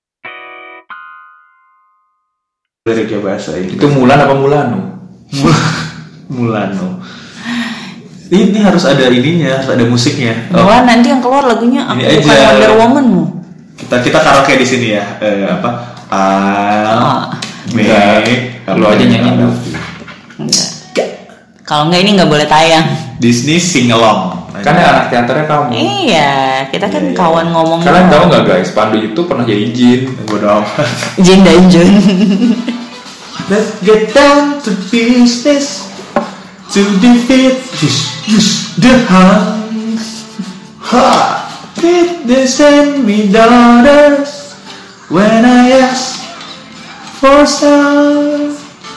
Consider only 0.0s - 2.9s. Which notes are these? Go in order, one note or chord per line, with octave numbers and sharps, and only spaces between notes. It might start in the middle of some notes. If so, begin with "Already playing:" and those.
E4 F#4 B4 D5 D#5
C6 D#6 F6 F#6